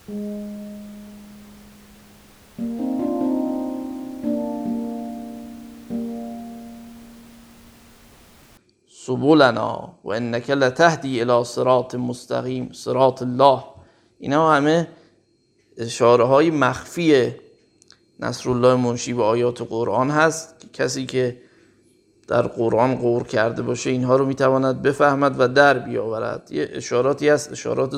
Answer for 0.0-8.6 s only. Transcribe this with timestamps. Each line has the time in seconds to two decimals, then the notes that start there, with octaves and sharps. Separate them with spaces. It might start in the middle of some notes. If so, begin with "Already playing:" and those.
0.08 G#3
2.59 G3 A#3
2.79 C4 D#4
2.99 D4 F4
3.21 C4 D#4
4.23 A#3 D4
4.66 G3 A#3
5.90 G3 A#3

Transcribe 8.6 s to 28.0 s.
سبلنا و انک لتهدی الى صراط مستقیم صراط الله. اینا همه اشاره های مخفی نصر الله منشی به آیات قرآن هست. کسی که در قرآن قور کرده باشه اینها رو می‌تواند بفهمد و در بیاورد. یه اشاراتی هست اشارات